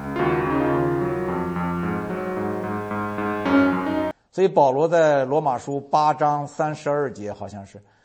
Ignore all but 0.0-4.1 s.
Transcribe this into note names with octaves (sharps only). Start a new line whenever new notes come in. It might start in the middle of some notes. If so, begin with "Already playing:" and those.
Already playing: C#2
F4
D#2 F#4
C#3 D#4
F4
D#2
F#3
F2
F2
G#2
F#3
G#2
G#2
G#2
G#2
F#2 C#4
F#2
D#4